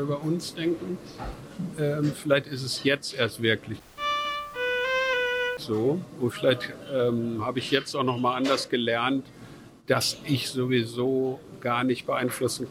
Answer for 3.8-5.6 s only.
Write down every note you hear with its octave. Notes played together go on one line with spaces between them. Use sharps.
D5
B4
C5
B4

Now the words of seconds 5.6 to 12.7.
so. Und vielleicht ähm, habe ich jetzt auch noch mal anders gelernt, dass ich sowieso gar nicht beeinflussen